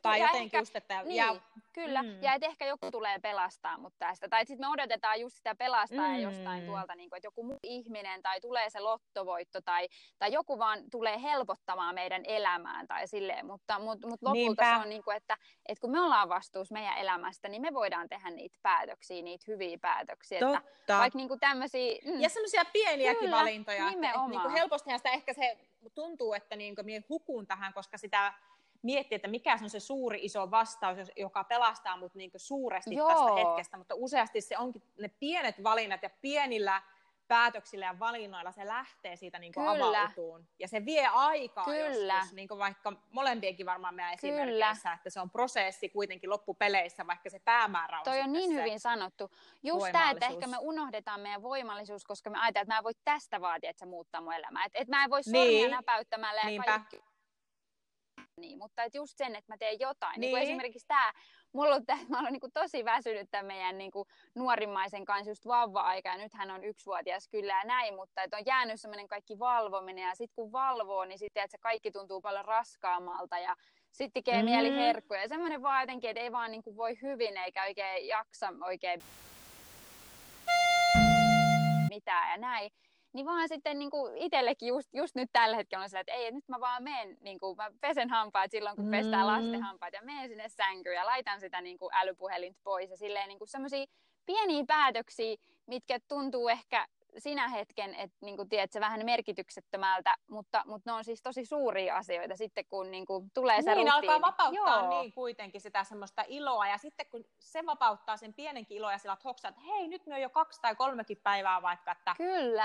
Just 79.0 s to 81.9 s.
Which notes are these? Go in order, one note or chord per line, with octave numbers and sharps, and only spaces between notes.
F5
D#3 A3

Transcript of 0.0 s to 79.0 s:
Tai jotenkin ehkä, just, että... Niin, ja, kyllä, mm. ja että ehkä joku tulee pelastaa mut tästä. Tai sitten me odotetaan just sitä pelastaa mm. jostain tuolta, niin kuin, että joku muu ihminen, tai tulee se lottovoitto, tai, tai joku vaan tulee helpottamaan meidän elämään, tai silleen. Mutta, mutta, mutta lopulta Niinpä. se on niin kuin, että, että kun me ollaan vastuus meidän elämästä, niin me voidaan tehdä niitä päätöksiä, niitä hyviä päätöksiä. Totta. Että vaikka niin kuin tämmöisiä... Mm. Ja semmoisia pieniäkin kyllä, valintoja. Nimenomaan. Että, että niin kuin helpostihan sitä ehkä se tuntuu, että niin minä hukun tähän, koska sitä miettii, että mikä on se suuri iso vastaus, joka pelastaa mut niin suuresti Joo. tästä hetkestä, mutta useasti se onkin ne pienet valinnat ja pienillä päätöksillä ja valinnoilla se lähtee siitä niin avautuun. Ja se vie aikaa Kyllä. joskus, niin vaikka molempienkin varmaan meidän esimerkkeissä, että se on prosessi kuitenkin loppupeleissä, vaikka se päämäärä on Toi on niin hyvin sanottu. Just tämä, että ehkä me unohdetaan meidän voimallisuus, koska me ajatellaan, että mä en voi tästä vaatia, että se muuttaa mun elämää. Että et mä en voi sormia niin. näpäyttämällä ja Niinpä. kaikki niin, mutta et just sen, että mä teen jotain. Niin. Niin esimerkiksi tämä, mulla on tää, mä olen niin tosi väsynyt tämän meidän niin kuin nuorimmaisen kanssa just vauva-aika, ja nyt hän on yksivuotias kyllä ja näin, mutta että on jäänyt semmoinen kaikki valvominen, ja sitten kun valvoo, niin sitten että se kaikki tuntuu paljon raskaammalta, ja sitten tekee mm. mieli herkkuja. Ja semmoinen vaan jotenkin, että ei vaan niin kuin voi hyvin eikä oikein jaksa oikein